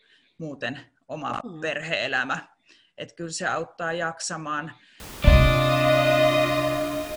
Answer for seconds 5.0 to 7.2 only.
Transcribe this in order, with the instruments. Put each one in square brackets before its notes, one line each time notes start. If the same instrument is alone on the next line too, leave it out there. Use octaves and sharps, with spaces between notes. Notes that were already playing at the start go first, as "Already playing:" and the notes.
[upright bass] C3 C4 [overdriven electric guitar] D4 D5 [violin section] F4 D#5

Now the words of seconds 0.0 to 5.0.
muuten oma mm. perheelämä. Että kyllä se auttaa jaksamaan.